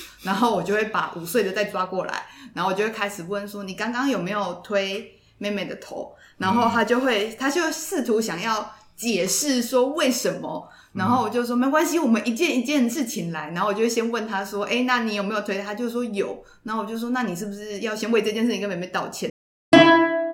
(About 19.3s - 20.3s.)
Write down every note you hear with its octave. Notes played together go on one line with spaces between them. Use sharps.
E4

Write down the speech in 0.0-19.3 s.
然后我就会把五岁的再抓过来，然后我就会开始问说，你刚刚有没有推妹妹的头？然后他就会他就试图想要解释说为什么，然后我就说没关系，我们一件一件事情来，然后我就先问他说，诶，那你有没有推？他就说有，然后我就说，那你是不是要先为这件事情跟妹妹道歉？